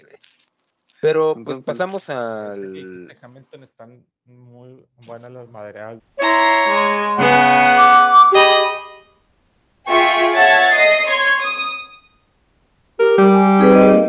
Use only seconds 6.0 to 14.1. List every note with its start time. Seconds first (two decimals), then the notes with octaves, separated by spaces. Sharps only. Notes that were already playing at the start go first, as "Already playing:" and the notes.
6.20 E4 C#5 A#5 C6
6.68 G#3
7.18 C#3 B3 G#4 F#5
7.78 D6
8.31 G4 G#4 D#5 B5
9.90 F4 G#4 E5 G5 C#6 B6
10.35 C#5 E5 F#5 A5 G#6 A6
10.73 D#5 D#6 C7
11.07 C#5 C6 G#6
11.40 D#6
13.00 G4 A#4
13.18 G3 D6
13.33 G#5
13.59 C4 D#4 G#4 B4
13.75 D#5
13.93 A#3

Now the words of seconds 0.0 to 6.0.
güey. Pero pues Entonces- pasamos al. Hamilton están muy buenas las madreadas